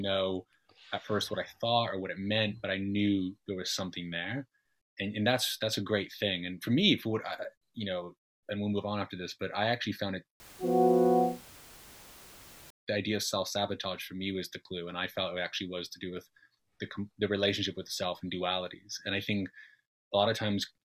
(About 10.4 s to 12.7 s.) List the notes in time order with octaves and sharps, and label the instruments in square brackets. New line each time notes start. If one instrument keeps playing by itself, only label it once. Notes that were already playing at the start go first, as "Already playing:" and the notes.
[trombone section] F3 B3 F#4